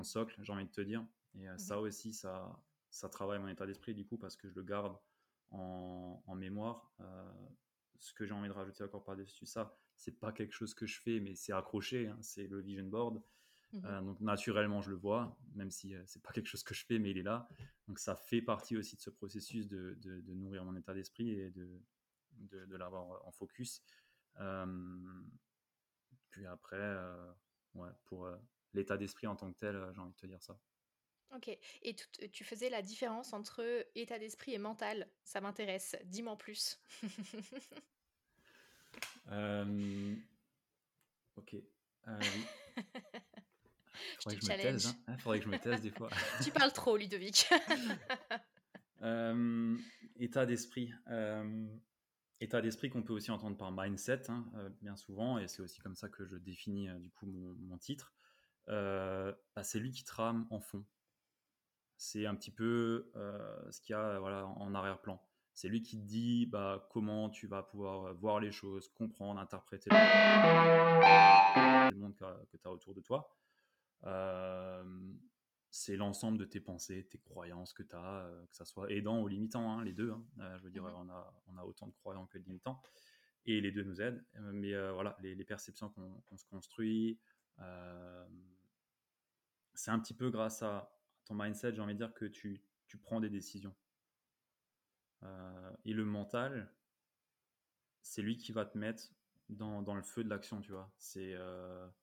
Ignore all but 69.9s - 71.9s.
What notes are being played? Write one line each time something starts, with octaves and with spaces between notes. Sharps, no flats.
G#3 E5
E3
G5 A5
C3